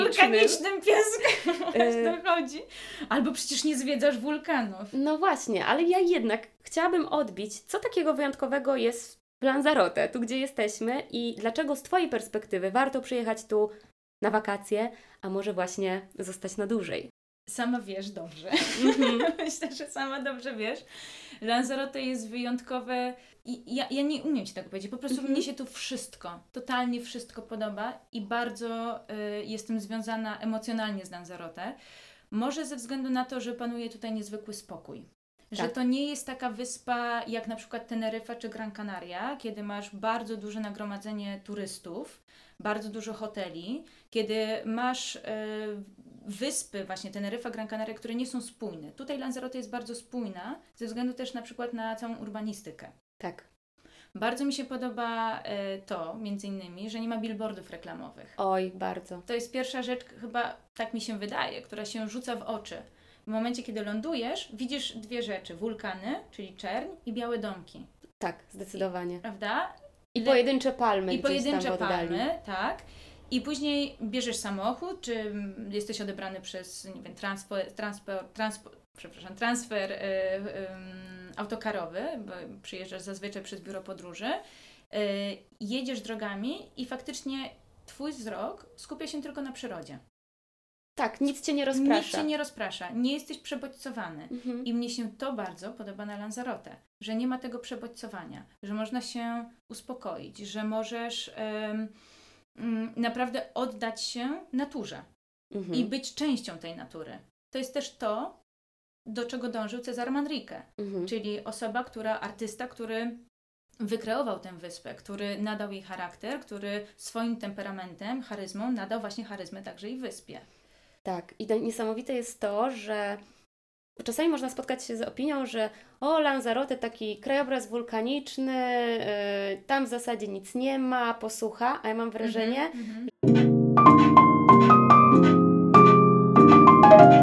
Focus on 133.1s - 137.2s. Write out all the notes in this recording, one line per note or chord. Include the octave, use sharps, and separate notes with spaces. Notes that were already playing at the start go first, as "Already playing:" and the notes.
C3 D#3 A#3
D6
G2 D#3 A#3 C6
C6
C3 G3 A#3 C6
D#6
D6
G#2 F3 G#3 C4
C3 F3 G#3 C4 D6
G2 D#3 G3 A#3 D6
D6
C6
G#5
D#5
C3 D#3 G3 C4 F5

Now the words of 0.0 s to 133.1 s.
wulkanicznym piasku dochodzi. Albo przecież nie zwiedzasz wulkanów. No właśnie, ale ja jednak chciałabym odbić, co takiego wyjątkowego jest w Lanzarote, tu gdzie jesteśmy i dlaczego z Twojej perspektywy warto przyjechać tu na wakacje, a może właśnie zostać na dłużej. Sama wiesz dobrze. Mhm. Myślę, że sama dobrze wiesz. Lanzarote jest wyjątkowe i ja, ja nie umiem Ci tego powiedzieć. Po prostu Mhm. mnie się tu wszystko, totalnie wszystko podoba i bardzo y, jestem związana emocjonalnie z Lanzarote. Może ze względu na to, że panuje tutaj niezwykły spokój. Że Tak. to nie jest taka wyspa jak na przykład Teneryfa czy Gran Canaria, kiedy masz bardzo duże nagromadzenie turystów, bardzo dużo hoteli, kiedy masz e, wyspy, właśnie Teneryfa, Gran Canaria, które nie są spójne. Tutaj Lanzarote jest bardzo spójna, ze względu też na przykład na całą urbanistykę. Tak. Bardzo mi się podoba e, to, między innymi, że nie ma billboardów reklamowych. Oj, bardzo. To jest pierwsza rzecz, chyba tak mi się wydaje, która się rzuca w oczy. W momencie, kiedy lądujesz, widzisz dwie rzeczy: wulkany, czyli czerń, i białe domki, Tak, zdecydowanie. prawda? I pojedyncze palmy I pojedyncze palmy, tak. I później bierzesz samochód, czy jesteś odebrany przez, nie wiem, transfer, transfer, transfer, przepraszam, transfer y, ym, autokarowy, bo przyjeżdżasz zazwyczaj przez biuro podróży, y, jedziesz drogami i faktycznie Twój wzrok skupia się tylko na przyrodzie. Tak, nic cię nie rozprasza. Nic cię nie rozprasza, nie jesteś przebodźcowany. Mhm. I mnie się to bardzo podoba na Lanzarote, że nie ma tego przebodźcowania, że można się uspokoić, że możesz mm, naprawdę oddać się naturze Mhm. i być częścią tej natury. To jest też to, do czego dążył Cezar Manrique, Mhm. czyli osoba, która, artysta, który wykreował tę wyspę, który nadał jej charakter, który swoim temperamentem, charyzmą nadał właśnie charyzmę także i wyspie. Tak, i niesamowite jest to, że czasami można spotkać się z opinią, że o, Lanzarote taki krajobraz wulkaniczny, yy, tam w zasadzie nic nie ma, posłucha, a ja mam wrażenie, Mhm, mhm.